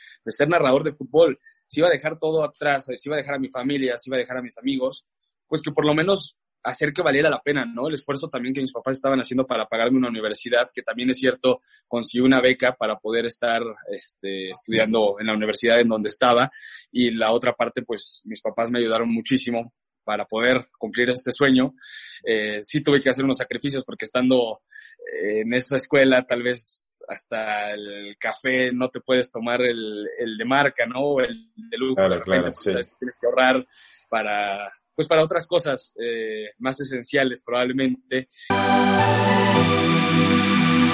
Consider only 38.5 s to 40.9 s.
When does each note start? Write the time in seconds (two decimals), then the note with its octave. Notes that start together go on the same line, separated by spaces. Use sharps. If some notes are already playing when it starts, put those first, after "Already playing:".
Already playing: G2 G3 B3 G5
38.98 A2 G3 B3 A5
39.27 B5
39.54 G2 E3 B3 D6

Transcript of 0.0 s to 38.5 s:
de ser narrador de fútbol. Si iba a dejar todo atrás, si iba a dejar a mi familia, si iba a dejar a mis amigos, pues que por lo menos hacer que valiera la pena, ¿no? El esfuerzo también que mis papás estaban haciendo para pagarme una universidad, que también es cierto, conseguí una beca para poder estar este, estudiando en la universidad en donde estaba. Y la otra parte, pues mis papás me ayudaron muchísimo para poder cumplir este sueño. Eh, sí tuve que hacer unos sacrificios porque estando eh, en esa escuela tal vez hasta el café no te puedes tomar el, el de marca, ¿no? El de lujo. Claro, claro, pues, Tienes que ahorrar para pues para otras cosas eh, más esenciales probablemente,